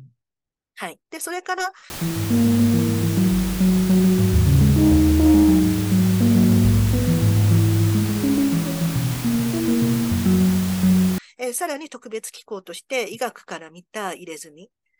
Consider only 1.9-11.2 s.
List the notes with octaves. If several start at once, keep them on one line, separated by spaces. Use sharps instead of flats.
E3
G#2
A#3
G#2
A#3
E3
G#2
E3
F#3
G#1
G#1
F#3
G#1
F#3
F#3
G#2
D#2
C#3
G#3
D#4
D#2
D#2
D#4
G#3
F#3
G#2
G#2
F#3
G#2
A#3
F#3
G#2
A#1
A#1
B3
E3
G#2
G#2
E3
G#2
E3
G#3
G#3
C#4
C#4
E3
C#4
E3
B2
B2
A#3
B2
E4
A#3
B2
B2
F#2
F#3
F#2
F#2
F#2
F#3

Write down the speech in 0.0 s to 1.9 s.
はい。で、それから、